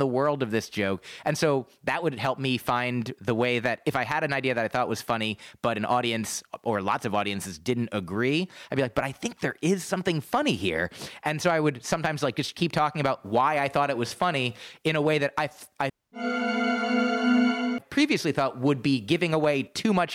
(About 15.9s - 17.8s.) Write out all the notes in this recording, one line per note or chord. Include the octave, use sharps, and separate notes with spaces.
A3 B3 F5 F6 F#6 C#7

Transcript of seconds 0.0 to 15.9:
the world of this joke. And so that would help me find the way that if i had an idea that i thought was funny but an audience or lots of audiences didn't agree i'd be like but i think there is something funny here. And so i would sometimes like just keep talking about why i thought it was funny in a way that i i